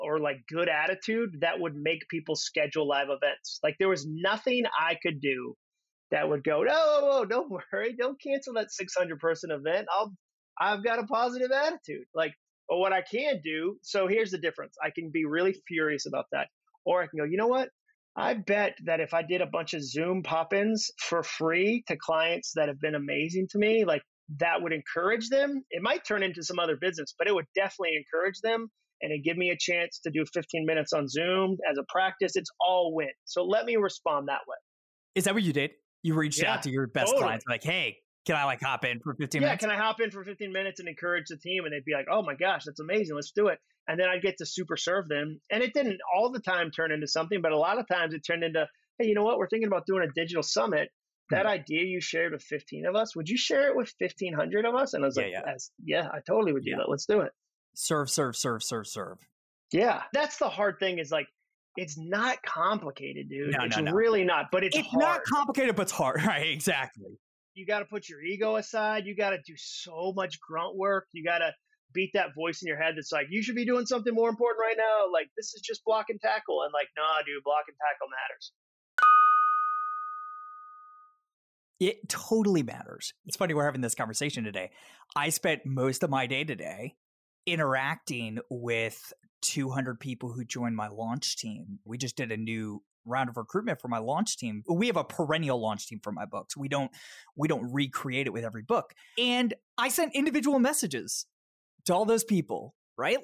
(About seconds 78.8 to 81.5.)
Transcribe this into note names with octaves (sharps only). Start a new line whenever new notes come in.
D#6 F#6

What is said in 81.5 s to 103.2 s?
It totally matters. It's funny we're having this conversation today. I spent most of my day today interacting with 200 people who joined my launch team. We just did a new round of recruitment for my launch team. We have a perennial launch team for my books. We don't we don't recreate it with every book. And I sent individual messages to all those people, right?